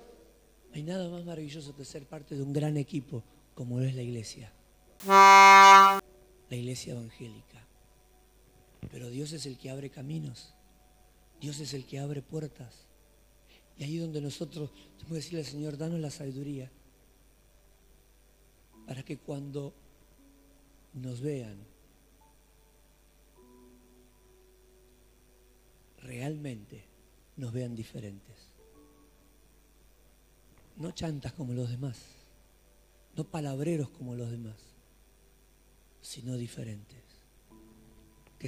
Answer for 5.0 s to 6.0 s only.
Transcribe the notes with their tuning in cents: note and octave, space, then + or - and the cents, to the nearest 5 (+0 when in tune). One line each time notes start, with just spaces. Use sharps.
G3 -5